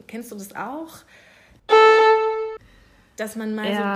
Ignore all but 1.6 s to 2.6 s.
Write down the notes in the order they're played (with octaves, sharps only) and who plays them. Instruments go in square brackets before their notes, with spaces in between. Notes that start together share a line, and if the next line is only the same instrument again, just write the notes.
[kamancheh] A4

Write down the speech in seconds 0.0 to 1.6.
Kennst du das auch?